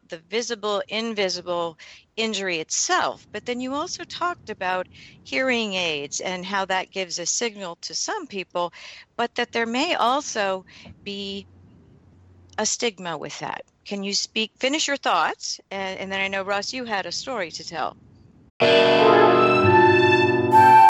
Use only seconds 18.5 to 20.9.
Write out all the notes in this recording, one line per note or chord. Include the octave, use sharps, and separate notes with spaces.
B2 D4 A#4 D5 E5
F4 G#4 A4
E6
G#2 F4 A5
G5 A5